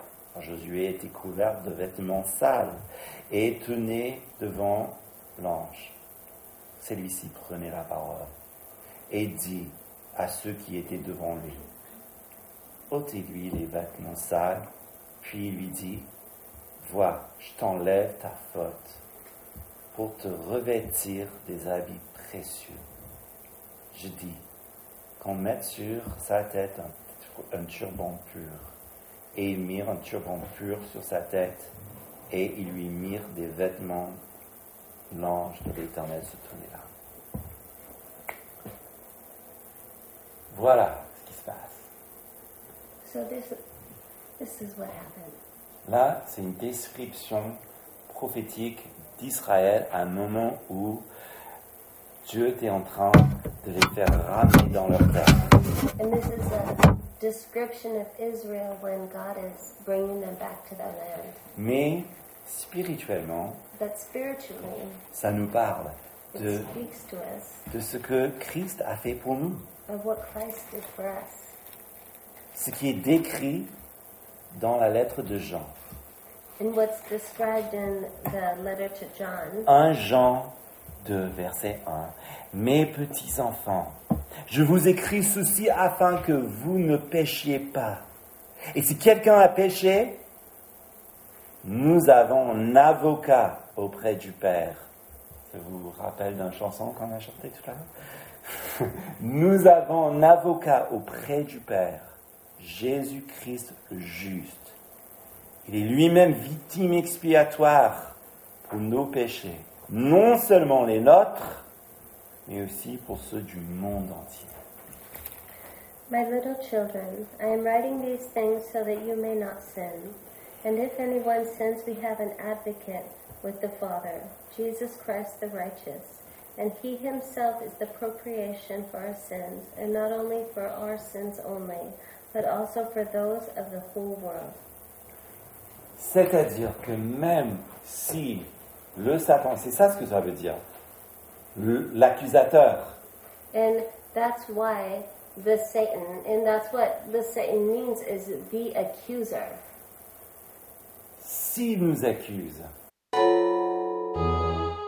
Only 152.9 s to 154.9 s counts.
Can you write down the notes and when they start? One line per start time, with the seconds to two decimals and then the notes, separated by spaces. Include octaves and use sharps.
153.13 F3 F#3 D#4 A4 F#5 B5
154.15 E2 G#4